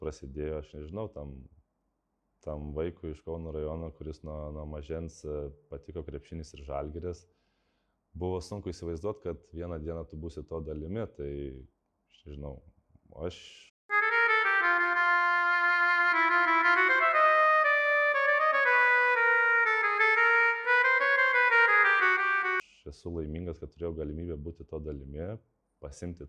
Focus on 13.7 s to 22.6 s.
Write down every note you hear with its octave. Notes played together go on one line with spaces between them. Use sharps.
G#4
A4
A#4
A4
G4
F4
F4
F4
E4
F4
E4
F4
F#4
C5
E5
D#5
D5
C#5
D5
D#5
C#5
B4
A#4
A4
G#4
A4
A#4
B4
C5
C#5
C5
B4
A#4
G#4
G4
F#4
G4
F#4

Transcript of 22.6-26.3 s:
esu laimingas, kad turėjau galimybę būti to dalimi, pasimti